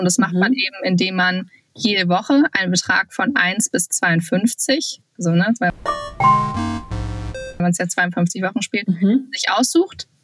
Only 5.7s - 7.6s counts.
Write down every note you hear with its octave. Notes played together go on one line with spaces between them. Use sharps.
D5 E5 C#6 D6
B2 D3 G#3 G5 C6
F#2 A#3 D#4
A#1 G#2
C5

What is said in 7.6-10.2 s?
man es ja 52 Wochen spielt, mhm. sich aussucht